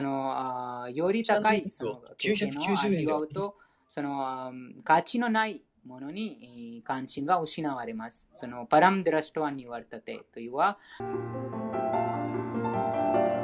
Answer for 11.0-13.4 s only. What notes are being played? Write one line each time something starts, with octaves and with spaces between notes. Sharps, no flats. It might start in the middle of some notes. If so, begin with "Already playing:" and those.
Already playing: A#2 G4
A#2
C4
A3
A#2 E5 G5
A#2 F5 A5
D4
A#2
A#3
A5
G3 E5 G5
D4 E5 G5
E5
A#2 D5 F5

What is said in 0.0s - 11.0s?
そのあより高いその経験を990円で味わうと、そのあ価値のないものに関心が失われます。そのパラムデラストワンに言われたてというは、